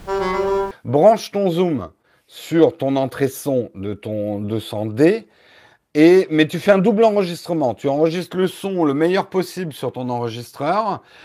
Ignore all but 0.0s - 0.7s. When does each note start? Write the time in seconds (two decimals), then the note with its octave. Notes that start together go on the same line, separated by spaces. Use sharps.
0.07 G3
0.20 F#3
0.33 G3
0.46 G3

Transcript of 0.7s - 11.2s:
branche ton zoom sur ton entrée son de ton 200D et mais tu fais un double enregistrement. Tu enregistres le son le meilleur possible sur ton enregistreur